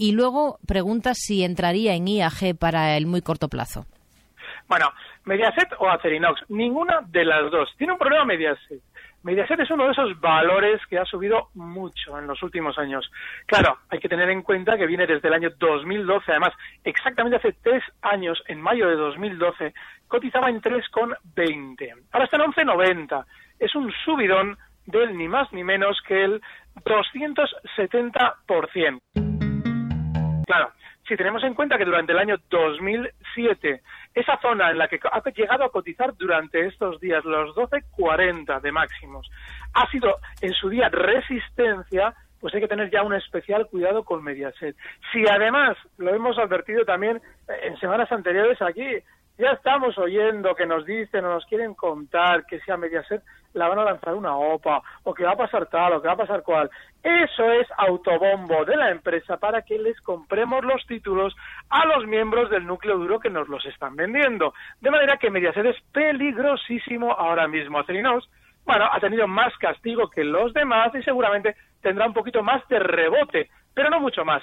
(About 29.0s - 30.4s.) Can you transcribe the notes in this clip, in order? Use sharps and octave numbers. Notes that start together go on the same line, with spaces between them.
D#2 G#3
C#3 G#3
C#3 A#3
D#2
D#2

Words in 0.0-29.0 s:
Y luego pregunta si entraría en IAG para el muy corto plazo. Bueno, Mediaset o Acerinox, ninguna de las dos. Tiene un problema Mediaset. Mediaset es uno de esos valores que ha subido mucho en los últimos años. Claro, hay que tener en cuenta que viene desde el año 2012, además, exactamente hace tres años, en mayo de 2012, cotizaba en 3,20. Ahora está en 11,90. Es un subidón del ni más ni menos que el 270%.